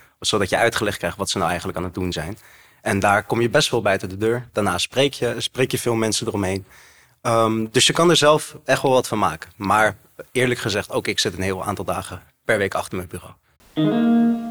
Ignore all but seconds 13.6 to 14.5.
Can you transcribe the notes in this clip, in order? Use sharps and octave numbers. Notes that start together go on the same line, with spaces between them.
D#3
G#3
A#3